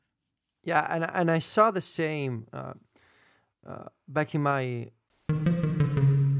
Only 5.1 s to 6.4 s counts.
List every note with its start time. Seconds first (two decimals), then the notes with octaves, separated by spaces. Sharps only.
5.29 D#3
5.46 F3
5.63 D#3
5.80 D3
5.97 C#3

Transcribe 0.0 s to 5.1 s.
Yeah, and and I saw the same uh, uh, back in my